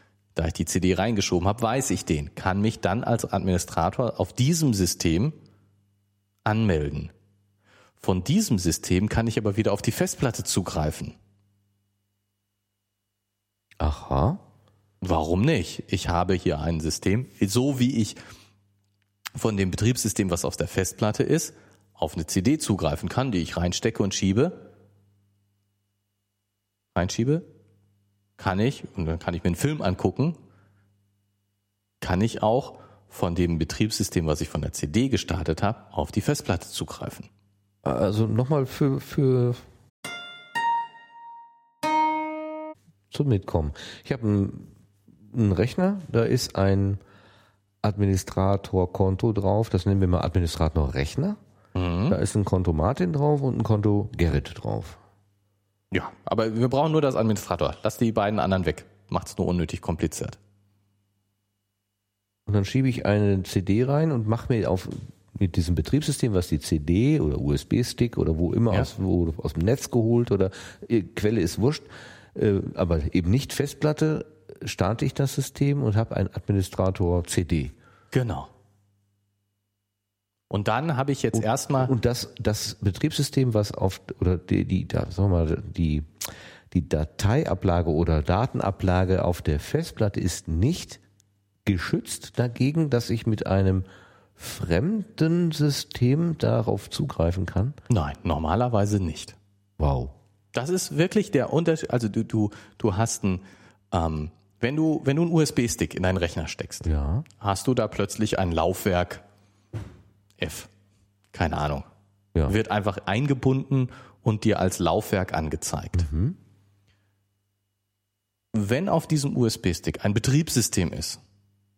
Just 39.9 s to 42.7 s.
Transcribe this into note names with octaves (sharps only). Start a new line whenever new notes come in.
F5
A#5
D#4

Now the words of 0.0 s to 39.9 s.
Da ich die CD reingeschoben habe, weiß ich den, kann mich dann als Administrator auf diesem System anmelden. Von diesem System kann ich aber wieder auf die Festplatte zugreifen. Aha. Warum nicht? Ich habe hier ein System, so wie ich von dem Betriebssystem, was auf der Festplatte ist, auf eine CD zugreifen kann, die ich reinstecke und schiebe. Reinschiebe, kann ich, und dann kann ich mir einen Film angucken, kann ich auch von dem Betriebssystem, was ich von der CD gestartet habe, auf die Festplatte zugreifen. Also nochmal für, für